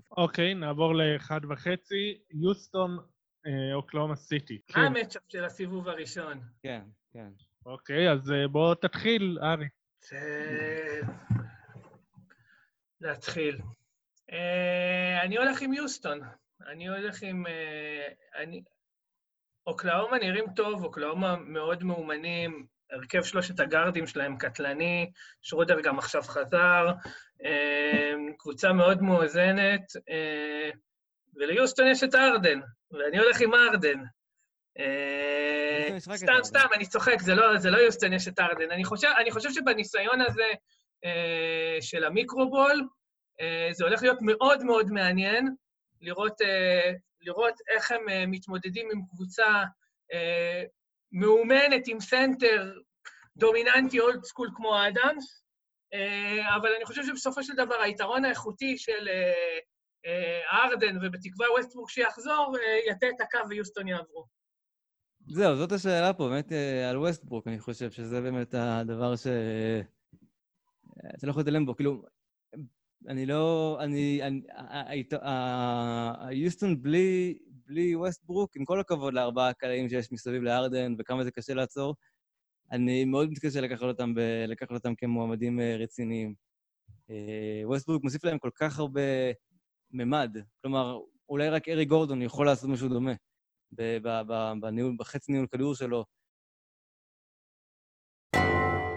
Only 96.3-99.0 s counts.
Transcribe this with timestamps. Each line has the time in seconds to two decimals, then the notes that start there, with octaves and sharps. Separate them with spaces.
98.34 G1 F2 C4 F#4 C6 B6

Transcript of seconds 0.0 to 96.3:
אוקיי, okay, נעבור לאחד וחצי. יוסטון, אוקלאומה סיטי. מה המצ'אפ של הסיבוב הראשון? כן, כן. אוקיי, אז בוא תתחיל, ארי. להתחיל. Uh, אני הולך עם יוסטון. אני הולך עם... Uh, אני... אוקלאומה נראים טוב, אוקלאומה מאוד מאומנים, הרכב שלושת הגארדים שלהם קטלני, שרודר גם עכשיו חזר, uh, קבוצה מאוד מאוזנת, uh, וליוסטון יש את ארדן, ואני הולך עם ארדן. סתם, סתם, אני צוחק, זה לא, זה לא יוסטון יש את ארדן. אני חושב, שבניסיון הזה, של ה micro-ball. אה, זה הולך להיות מאוד מאוד מעניין לראות, אה, לראות איך הם מתמודדים עם קבוצה מאומנת, עם סנטר דומיננטי old school כמו האדאמס, אבל אני חושב שבסופו של דבר היתרון האיכותי של ארדן, ובתקווה ווסטברוק שיחזור, יטה את הקו ויוסטון יעברו. זהו, זאת השאלה פה, באמת על ווסטברוק, אני חושב שזה באמת הדבר ש... אתה לא יכול להתעלם בו, כאילו, אני לא... אני... היוסטון בלי, בלי ווסטברוק, עם כל הכבוד לארבעה קלעים שיש מסביב לארדן וכמה זה קשה לעצור, אני מאוד מתקשה לקחת אותם, ב, לקחת אותם כמועמדים אה, רציניים. אה, ווסטברוק מוסיף להם כל כך הרבה ממד. כלומר, אולי רק ארי גורדון יכול לעשות משהו דומה בניהול, בחצי ניהול כדור שלו,